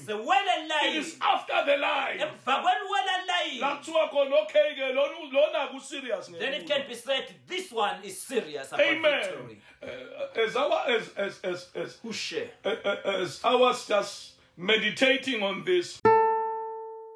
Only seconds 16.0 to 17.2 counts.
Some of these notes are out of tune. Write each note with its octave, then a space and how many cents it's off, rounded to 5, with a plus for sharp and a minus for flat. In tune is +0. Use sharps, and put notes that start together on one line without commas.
A4 +20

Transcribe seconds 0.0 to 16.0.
sewele It layini is after the line. emva kwenu wela layini La kuthiwa khona okay ke lona lona ku serious then it can be said this one is serious about Amen. victory Uh, as our as as as as kushe uh, uh, as I was just meditating on this.